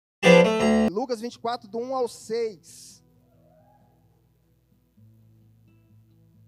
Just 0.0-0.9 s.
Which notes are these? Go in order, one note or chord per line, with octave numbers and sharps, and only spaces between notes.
F3 B3 D4 G4 G#4 A5
A3
D2 A#5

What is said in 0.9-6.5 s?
Lucas 24, do 1 ao 6.